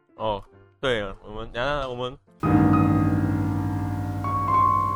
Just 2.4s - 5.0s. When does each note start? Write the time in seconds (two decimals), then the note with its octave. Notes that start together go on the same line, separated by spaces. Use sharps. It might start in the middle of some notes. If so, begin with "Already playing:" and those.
2.43 A1 G2 D#3 D#6
2.73 D#6
4.24 C#6
4.48 C6
4.54 C#6